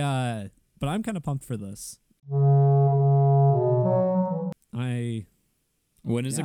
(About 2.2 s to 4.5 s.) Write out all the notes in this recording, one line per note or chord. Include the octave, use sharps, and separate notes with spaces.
C#3
C#3
B2
F#3
F#3
E3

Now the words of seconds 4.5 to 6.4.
I. When is Yeah.